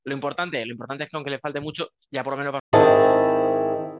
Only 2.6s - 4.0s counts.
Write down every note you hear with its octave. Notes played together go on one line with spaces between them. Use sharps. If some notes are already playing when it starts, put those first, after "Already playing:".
G#2 D#3 C4 E4 G#4 A5